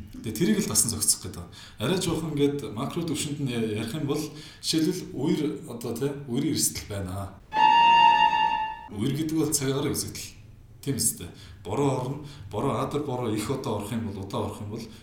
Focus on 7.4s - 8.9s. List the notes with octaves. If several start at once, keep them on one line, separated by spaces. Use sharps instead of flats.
A5 A#5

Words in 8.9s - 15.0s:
Үер гэдэг бол цагаараа үзэгдэл. Тийм үстэй. Бороо орно, бороо адар бороо их одоо орох юм бол удаа орох юм бол